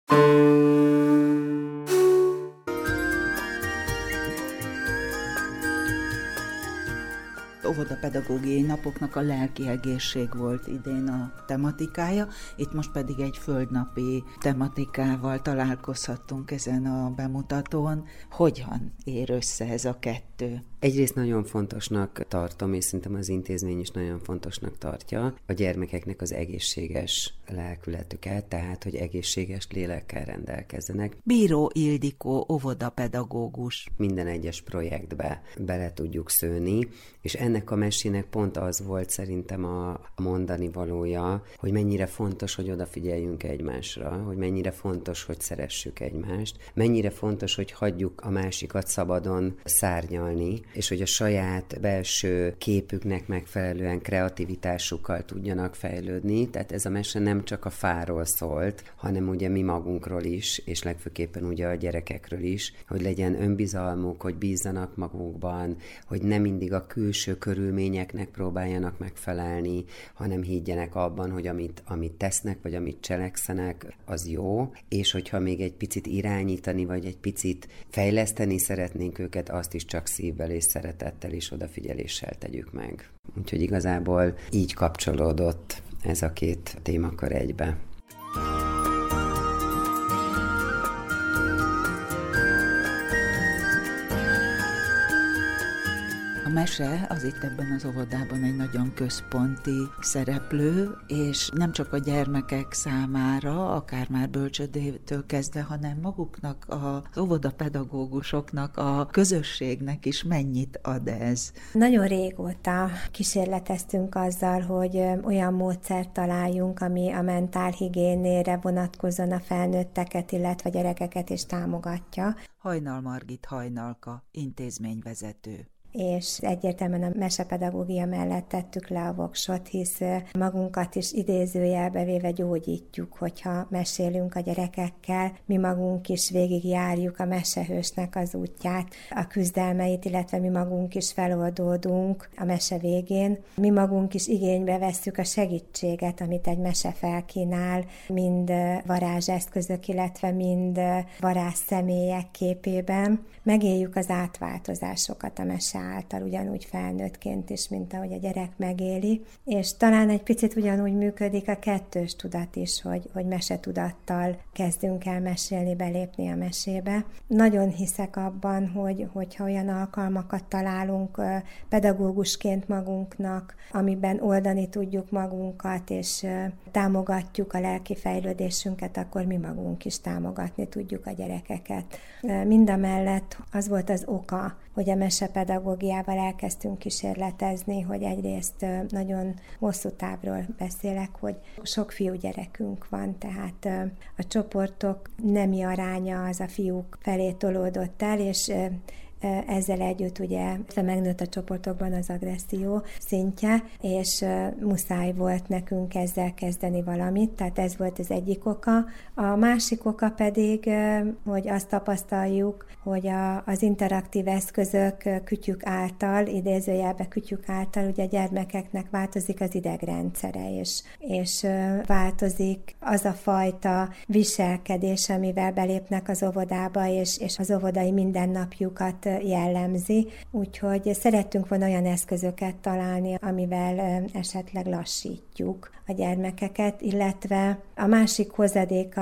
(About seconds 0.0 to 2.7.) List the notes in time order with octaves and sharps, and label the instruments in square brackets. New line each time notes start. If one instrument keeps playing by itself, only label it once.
[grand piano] D3 D5 C6 [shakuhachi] D4
[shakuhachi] F#4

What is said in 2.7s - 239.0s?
Óvodapedagógiai napoknak a lelki egészség volt idén a tematikája, itt most pedig egy földnapi tematikával találkozhattunk ezen a bemutatón. Hogyan ér össze ez a kettő? Egyrészt nagyon fontosnak tartom, és szerintem az intézmény is nagyon fontosnak tartja a gyermekeknek az egészséges lelkületüket, tehát hogy egészséges lélekkel rendelkezzenek. Bíró Ildikó, óvodapedagógus. Minden egyes projektbe bele tudjuk szőni, és ennek a mesének pont az volt szerintem a mondani valója, hogy mennyire fontos, hogy odafigyeljünk egymásra, hogy mennyire fontos, hogy szeressük egymást, mennyire fontos, hogy hagyjuk a másikat szabadon szárnyalni, és hogy a saját belső képüknek megfelelően kreativitásukkal tudjanak fejlődni. Tehát ez a mese nem csak a fáról szólt, hanem ugye mi magunkról is, és legfőképpen ugye a gyerekekről is, hogy legyen önbizalmuk, hogy bízzanak magukban, hogy nem mindig a külső körülményeknek próbáljanak megfelelni, hanem higgyenek abban, hogy amit, amit tesznek, vagy amit cselekszenek, az jó, és hogyha még egy picit irányítani, vagy egy picit fejleszteni szeretnénk őket, azt is csak szívvel és szeretettel és odafigyeléssel tegyük meg. Úgyhogy igazából így kapcsolódott ez a két témakör egybe. A mese az itt ebben az óvodában egy nagyon központi szereplő, és nem csak a gyermekek számára, akár már bölcsödétől kezdve, hanem maguknak, az óvodapedagógusoknak, a közösségnek is mennyit ad ez. Nagyon régóta kísérleteztünk azzal, hogy olyan módszert találjunk, ami a mentálhigiénére vonatkozóan a felnőtteket, illetve gyerekeket is támogatja. Hajnal Margit Hajnalka, intézményvezető és egyértelműen a mesepedagógia mellett tettük le a voksot, hisz magunkat is idézőjelbe véve gyógyítjuk, hogyha mesélünk a gyerekekkel, mi magunk is végigjárjuk a mesehősnek az útját, a küzdelmeit, illetve mi magunk is feloldódunk a mese végén. Mi magunk is igénybe vesszük a segítséget, amit egy mese felkínál, mind varázseszközök, illetve mind varázs személyek képében. Megéljük az átváltozásokat a mese által ugyanúgy felnőttként is, mint ahogy a gyerek megéli. És talán egy picit ugyanúgy működik a kettős tudat is, hogy, hogy mesetudattal kezdünk el mesélni, belépni a mesébe. Nagyon hiszek abban, hogy, hogyha olyan alkalmakat találunk pedagógusként magunknak, amiben oldani tudjuk magunkat, és támogatjuk a lelki fejlődésünket, akkor mi magunk is támogatni tudjuk a gyerekeket. Mindamellett az volt az oka, hogy a mesepedagógiával elkezdtünk kísérletezni, hogy egyrészt nagyon hosszú távról beszélek, hogy sok fiú gyerekünk van, tehát a csoportok nemi aránya az a fiúk felé tolódott el, és ezzel együtt ugye megnőtt a csoportokban az agresszió szintje, és muszáj volt nekünk ezzel kezdeni valamit, tehát ez volt az egyik oka. A másik oka pedig, hogy azt tapasztaljuk, hogy a, az interaktív eszközök kütyük által, idézőjelbe kütyük által, ugye a gyermekeknek változik az idegrendszere, és, és változik az a fajta viselkedés, amivel belépnek az óvodába, és, és az óvodai mindennapjukat jellemzi, úgyhogy szerettünk volna olyan eszközöket találni, amivel esetleg lassítjuk a gyermekeket, illetve a másik hozadéka